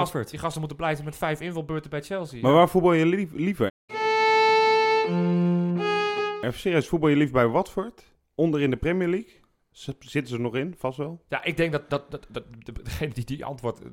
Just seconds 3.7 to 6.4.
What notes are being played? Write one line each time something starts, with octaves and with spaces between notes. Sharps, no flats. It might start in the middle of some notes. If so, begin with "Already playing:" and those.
A4
F3
G#4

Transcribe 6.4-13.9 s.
Even serieus, voetbal je liever bij Watford? Onder in de Premier League? Zitten ze er nog in? Vast wel. Ja, ik denk dat, dat, dat, dat de- degene die die, antwoord,